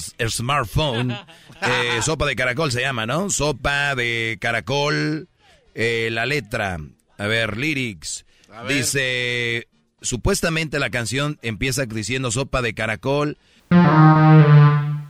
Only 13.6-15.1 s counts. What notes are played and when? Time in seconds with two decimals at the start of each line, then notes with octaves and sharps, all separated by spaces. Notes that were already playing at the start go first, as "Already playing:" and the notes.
13.71 F3
13.84 D3
13.91 D#3
14.16 D#3
14.41 D3